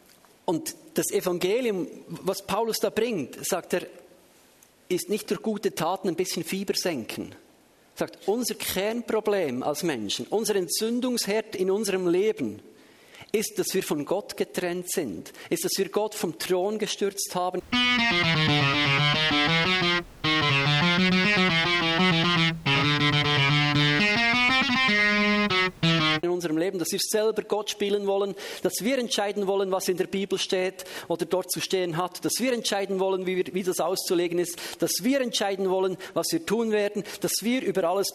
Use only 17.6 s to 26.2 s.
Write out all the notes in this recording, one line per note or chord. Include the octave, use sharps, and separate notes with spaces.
B3
A#3
F3
E3
D#3
D3
C#3
D3
C#3
D3
D#3
D3
E3
F#3
F3
D#3
D3
C#3
D3
F3
F#3
F#3
G#3
F#3
E3
F3
E3
F#3
E3
F3
E3
C#3
D#3
D3
D3
D3
D3
C#3
D3
D3
G#3
A#3
B3
C4
C#4
B3
C4
G#3
F#3
E3
D#3